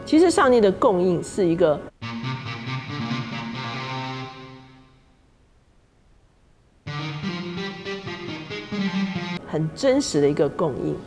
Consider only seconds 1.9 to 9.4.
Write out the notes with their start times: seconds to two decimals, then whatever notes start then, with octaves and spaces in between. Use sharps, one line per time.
2.02 A#2
2.24 C3
2.45 A#2
2.67 C3
2.89 D3
3.00 A#2
3.10 C3
3.32 A#2
3.54 C3
3.64 A#2
3.73 C3
6.88 D3
7.00 D#3
7.23 G3
7.28 F3
7.57 G3
7.86 G3
8.07 F3
8.29 D#3
8.51 G#3
8.72 G#3
8.79 G3
8.87 F3
8.95 G3
9.15 F3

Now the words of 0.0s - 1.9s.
其实上帝的供应是一个。